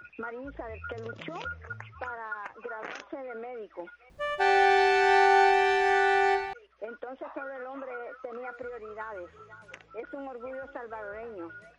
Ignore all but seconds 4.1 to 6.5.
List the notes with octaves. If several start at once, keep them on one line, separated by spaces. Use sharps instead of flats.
D5
G4 F#5 G5 A5